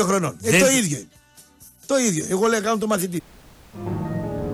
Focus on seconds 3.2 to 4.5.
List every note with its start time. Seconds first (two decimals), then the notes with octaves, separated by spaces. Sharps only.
3.73 G#2 G3 F4
3.86 F1 A2 D#3 F#3 A5
4.05 A#1 D#5
4.23 D#2 D4 G#4
4.38 E2 G#2 D3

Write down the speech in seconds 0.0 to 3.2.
χρονών. Ε, Δεν το το- ίδιο. είναι. Το ίδιο. Εγώ λέω κάνω τον μαθητή.